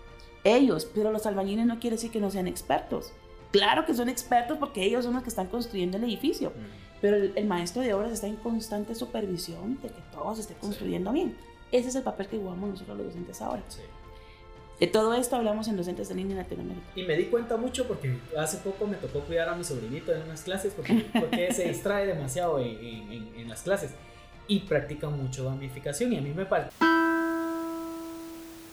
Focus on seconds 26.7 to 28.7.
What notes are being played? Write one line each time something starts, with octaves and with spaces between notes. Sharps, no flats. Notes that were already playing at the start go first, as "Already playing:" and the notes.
E4 G6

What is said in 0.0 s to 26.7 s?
Ellos, pero los albañiles no quiere decir que no sean expertos. Claro que son expertos porque ellos son los que están construyendo el edificio. Pero el, maestro de obras está en constante supervisión de que todo se esté construyendo bien. Ese es el papel que jugamos nosotros los docentes ahora. De todo esto hablamos en Docentes de Línea en Latinoamérica. Y me di cuenta mucho porque hace poco me tocó cuidar a mi sobrinito en unas clases porque, porque se distrae demasiado en, en, las clases y practica mucho gamificación y a mí me